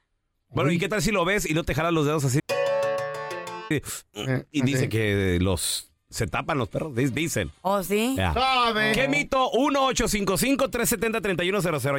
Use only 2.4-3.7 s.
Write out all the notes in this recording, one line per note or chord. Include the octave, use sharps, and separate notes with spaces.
D3 B4 C#5
A3
D3
D3
A3
F3
A3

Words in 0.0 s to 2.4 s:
Bueno, ¿y qué tal si lo ves y no te jalas los dedos así?